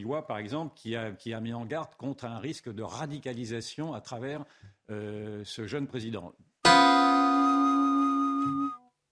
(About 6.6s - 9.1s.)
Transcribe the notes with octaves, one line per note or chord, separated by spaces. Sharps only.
B3 C#4 F4 C5 F#5 D#6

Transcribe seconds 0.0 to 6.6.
par exemple, qui a, mis en garde contre un risque de radicalisation à travers ce jeune président